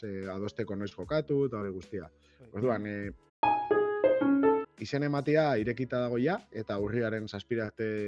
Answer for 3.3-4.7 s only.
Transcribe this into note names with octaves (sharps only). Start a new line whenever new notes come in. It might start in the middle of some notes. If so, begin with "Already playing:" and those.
G#5
G#4
C5
C#4
A4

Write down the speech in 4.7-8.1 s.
izen ematia irekita dago ja eta urriaren zazpira arte